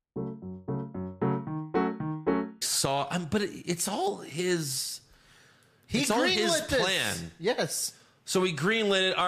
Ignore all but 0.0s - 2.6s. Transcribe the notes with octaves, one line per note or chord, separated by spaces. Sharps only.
C#3 F#3 A3
F#2
C#3 F#3 A3
F#2
C#3 F#3 A3
D#3
F#3 A3 C#4 F#4
D#3
F#3 A3 C#4 F#4